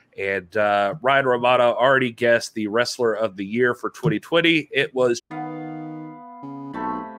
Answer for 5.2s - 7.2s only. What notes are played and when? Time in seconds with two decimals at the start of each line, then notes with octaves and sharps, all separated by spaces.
5.31 D#3 B3 F5
6.43 C#3
6.73 B1 C3 A3 B5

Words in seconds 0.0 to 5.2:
And uh, ryan romano already guessed the wrestler of the year for 2020 it was